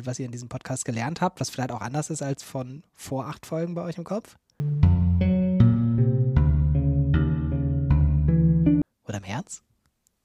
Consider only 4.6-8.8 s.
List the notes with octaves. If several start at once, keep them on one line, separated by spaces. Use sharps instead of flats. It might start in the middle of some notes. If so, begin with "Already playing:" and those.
Already playing: D3
F2
F#3
A#2
C3
D2
C#3
D#2
C#3
D2
E3
D4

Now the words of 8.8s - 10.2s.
Oder im Herz?